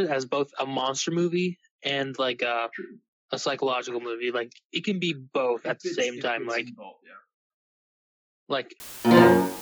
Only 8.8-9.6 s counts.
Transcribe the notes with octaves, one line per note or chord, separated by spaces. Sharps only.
A#2
F3
F#2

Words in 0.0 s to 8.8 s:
it as both a monster movie and like a True. A psychological movie. Like it can be both at the same time. Like yeah. like